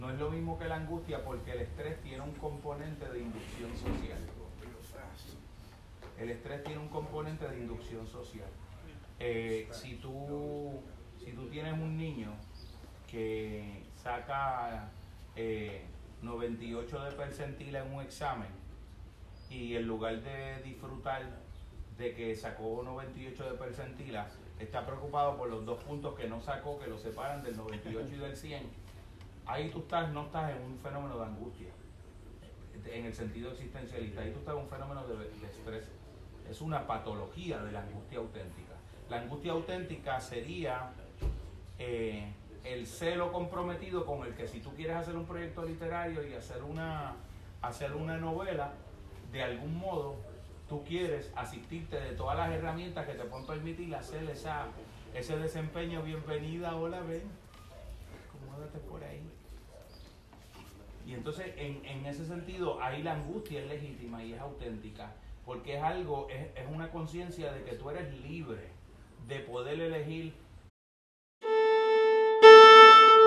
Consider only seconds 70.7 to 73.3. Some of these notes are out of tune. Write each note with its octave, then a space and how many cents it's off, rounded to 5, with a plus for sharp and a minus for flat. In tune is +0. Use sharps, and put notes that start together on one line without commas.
A4 +5
A4 +10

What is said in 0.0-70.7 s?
No es lo mismo que la angustia porque el estrés tiene un componente de inducción social. El estrés tiene un componente de inducción social. Eh, si tú Si tú tienes un niño que saca 98 eh, de percentila en un examen y en lugar de disfrutar de que sacó 98 de percentila, está preocupado por los dos puntos que no sacó, que lo separan del 98 y del 100, ahí tú estás, no estás en un fenómeno de angustia, en el sentido existencialista, ahí tú estás en un fenómeno de, estrés. Es una patología de la angustia auténtica. La angustia auténtica sería eh, el celo comprometido con el que si tú quieres hacer un proyecto literario y hacer una, hacer una novela, de algún modo tú quieres asistirte de todas las herramientas que te pueden permitir hacer esa, ese desempeño. Bienvenida, hola, ven, acomódate por ahí. Y entonces, en, en, ese sentido, ahí la angustia es legítima y es auténtica, porque es algo, es, es una conciencia de que tú eres libre de poder elegir